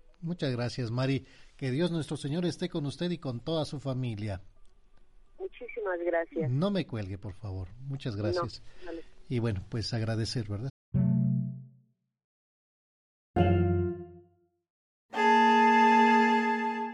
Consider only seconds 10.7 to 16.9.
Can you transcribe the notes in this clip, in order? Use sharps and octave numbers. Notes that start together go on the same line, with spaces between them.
C3 F#3 G#3 A3
F#2 E3 F3 F4 F5
A#3 G#4 A5